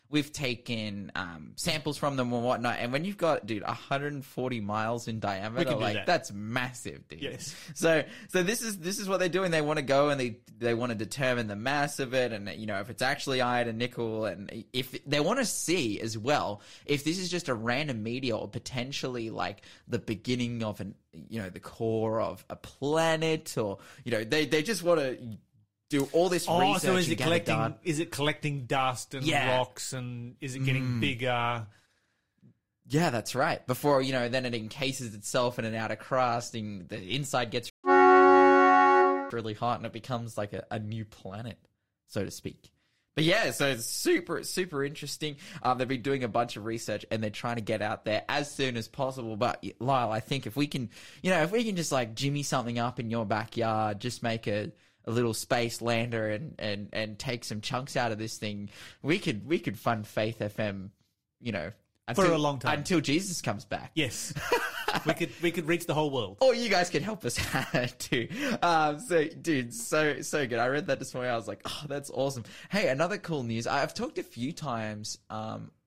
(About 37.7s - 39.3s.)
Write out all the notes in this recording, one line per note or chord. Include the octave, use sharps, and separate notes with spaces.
C#4 F#4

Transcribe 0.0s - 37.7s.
We've taken um, samples from them and whatnot. And when you've got dude 140 miles in diameter, like that. that's massive, dude. Yes. So so this is this is what they're doing. They want to go and they they want to determine the mass of it, and you know if it's actually iron and nickel, and if they want to see as well if this is just a random meteor or potentially like the beginning of an you know the core of a planet, or you know they they just want to do all this oh, research so is it collecting? Is it collecting dust and Yeah. rocks, and is it getting bigger? Yeah, that's right. Before, you know, then it encases itself in an outer crust and the inside gets